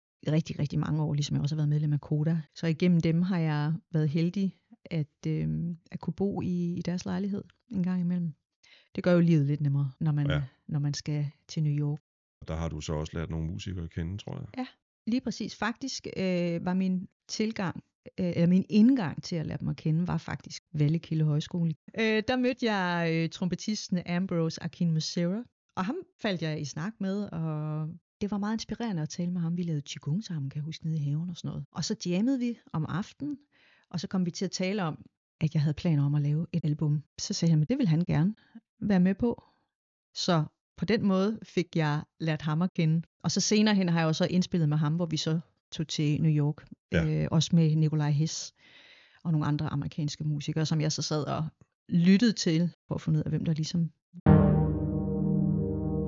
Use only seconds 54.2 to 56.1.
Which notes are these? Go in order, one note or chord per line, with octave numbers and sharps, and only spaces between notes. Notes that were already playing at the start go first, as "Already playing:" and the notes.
D2 G2 D#3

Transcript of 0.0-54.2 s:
rigtig, rigtig mange år, ligesom jeg også har været medlem af Koda. Så igennem dem har jeg været heldig at, øh, at kunne bo i, i deres lejlighed en gang imellem. Det gør jo livet lidt nemmere, når man, Ja. ja. når man skal til New York. Og der har du så også lært nogle musikere at kende, tror jeg. Lige præcis. Faktisk øh, var min tilgang, Øh, eller min indgang til at lære dem at kende, var faktisk Vallekilde Højskole. Øh, der mødte jeg øh, trompetisten Ambrose Akinmusera, og ham faldt jeg i snak med, og det var meget inspirerende at tale med ham. Vi lavede qigong sammen, kan jeg huske, nede i haven og sådan noget. Og så jammede vi om aftenen, og så kom vi til at tale om, at jeg havde planer om at lave et album. Så sagde han, at det ville han gerne være med på. Så på den måde fik jeg lært ham at kende. Og så senere hen har jeg jo så indspillet med ham, hvor vi så tog til New York. Ja. Øh, også med Nikolaj Hess og nogle andre amerikanske musikere, som jeg så sad og lyttede til, for at finde ud af, hvem der ligesom,